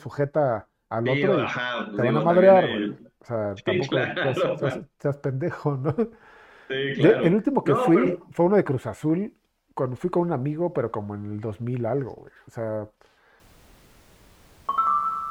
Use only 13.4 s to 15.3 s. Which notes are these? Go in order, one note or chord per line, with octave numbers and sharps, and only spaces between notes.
C#6
E6
D6